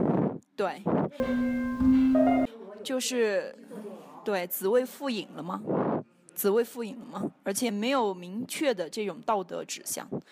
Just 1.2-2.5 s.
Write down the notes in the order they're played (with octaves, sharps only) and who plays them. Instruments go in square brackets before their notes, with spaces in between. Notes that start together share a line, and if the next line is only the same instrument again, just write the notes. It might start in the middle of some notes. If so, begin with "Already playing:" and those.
Already playing: [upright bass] B3 [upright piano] C5
[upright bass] C4
[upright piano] D#5
F5